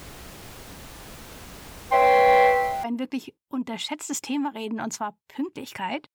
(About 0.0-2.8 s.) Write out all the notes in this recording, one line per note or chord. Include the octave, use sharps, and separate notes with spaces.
B4 C#5 E5 G5 C6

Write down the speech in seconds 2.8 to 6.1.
ein wirklich unterschätztes Thema reden, und zwar Pünktlichkeit?